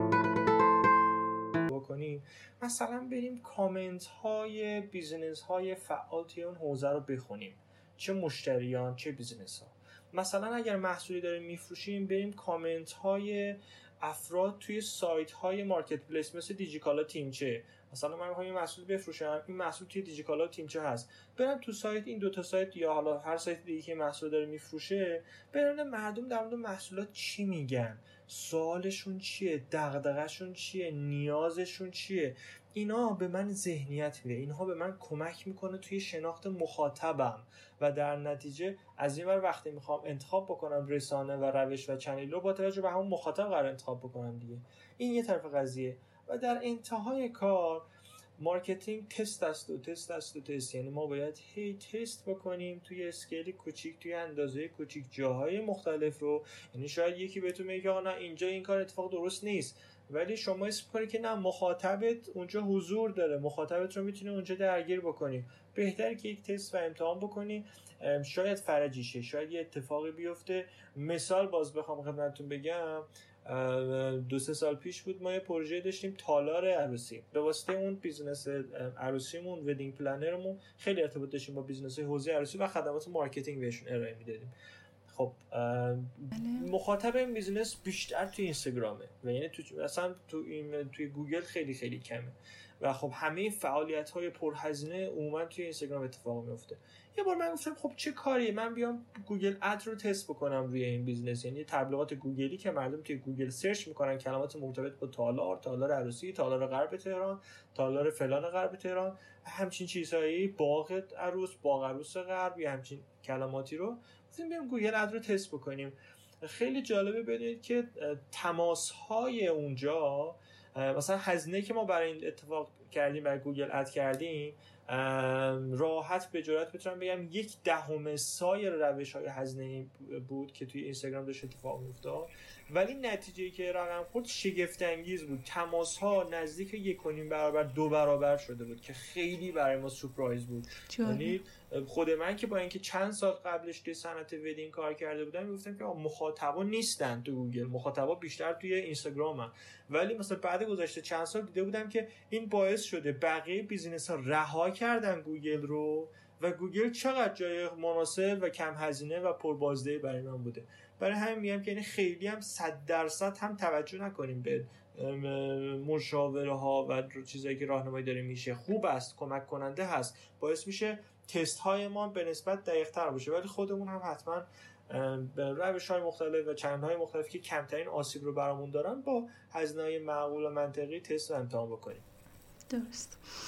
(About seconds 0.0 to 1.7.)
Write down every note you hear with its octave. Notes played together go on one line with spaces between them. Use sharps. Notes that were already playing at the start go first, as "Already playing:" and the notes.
Already playing: A2 F3 A3
B4
B4
B4
A4
C5
C5
E3